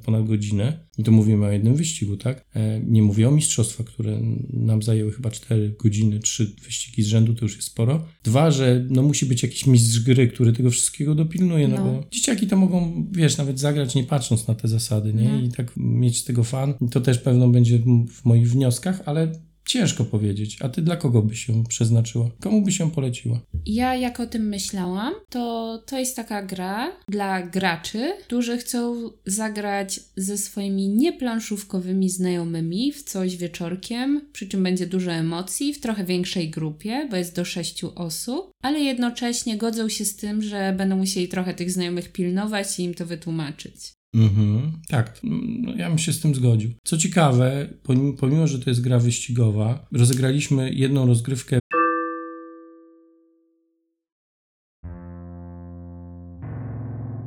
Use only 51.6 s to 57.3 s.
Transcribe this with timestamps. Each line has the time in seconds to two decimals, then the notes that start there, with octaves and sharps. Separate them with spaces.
51.71 E4 B4 D6 G6 A6 E7
54.84 F2
56.42 A2 C3 D#3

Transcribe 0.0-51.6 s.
ponad godzinę. I to mówimy o jednym wyścigu, tak? E, nie mówię o mistrzostwach, które nam zajęły chyba 4 godziny, 3 wyścigi z rzędu, to już jest sporo. Dwa, że no musi być jakiś mistrz gry, który tego wszystkiego dopilnuje, no, no bo dzieciaki to mogą, wiesz, nawet zagrać nie patrząc na te zasady, nie? No. I tak mieć z tego fan. To też pewno będzie w moich wnioskach, ale Ciężko powiedzieć. A ty dla kogo byś się przeznaczyła? Komu byś się poleciła? Ja jak o tym myślałam, to to jest taka gra dla graczy, którzy chcą zagrać ze swoimi nieplanszówkowymi znajomymi w coś wieczorkiem, przy czym będzie dużo emocji, w trochę większej grupie, bo jest do sześciu osób, ale jednocześnie godzą się z tym, że będą musieli trochę tych znajomych pilnować i im to wytłumaczyć. Mhm, tak, no, ja bym się z tym zgodził. Co ciekawe, pomimo, pomimo, że to jest gra wyścigowa, rozegraliśmy jedną rozgrywkę